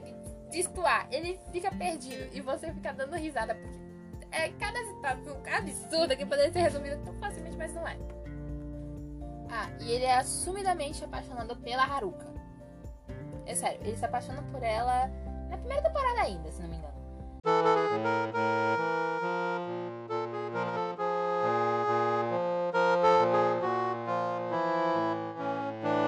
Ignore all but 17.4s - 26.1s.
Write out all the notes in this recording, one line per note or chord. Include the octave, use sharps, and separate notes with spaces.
E3 A4
A4
G#4
A2
A#4
A2 A#4
E3
F3
A#2
A#2 A4
G#4
F3 A#4
A#4
A4
F3 G#4
A#2
A#2
F3
F3 A#4
A4
A#2
G#4
A#2 F#4
F3 F4
E3 E4
A2
A2 C#4
E3 D4